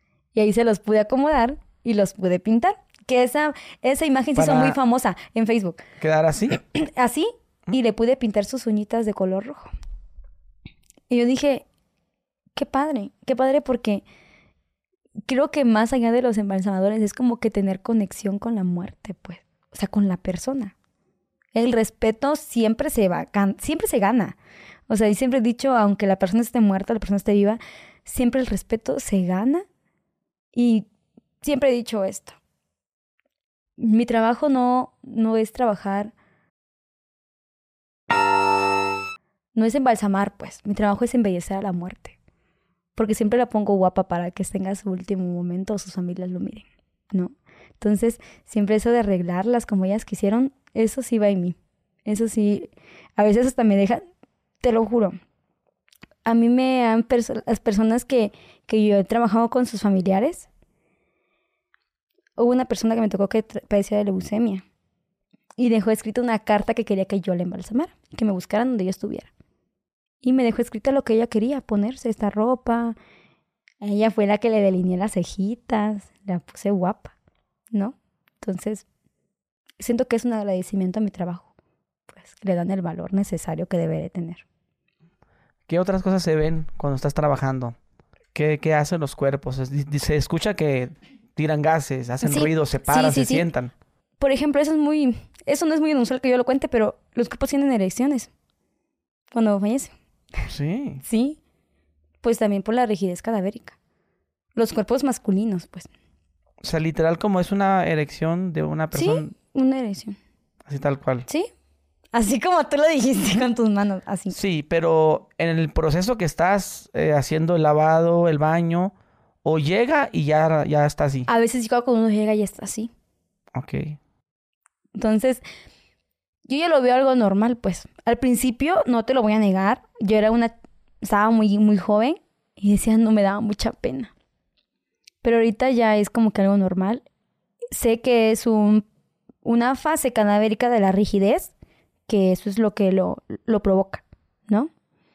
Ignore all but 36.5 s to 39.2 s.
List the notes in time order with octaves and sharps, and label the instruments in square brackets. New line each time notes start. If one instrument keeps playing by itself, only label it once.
[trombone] G2 [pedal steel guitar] F5 A#5 [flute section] A5 [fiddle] E6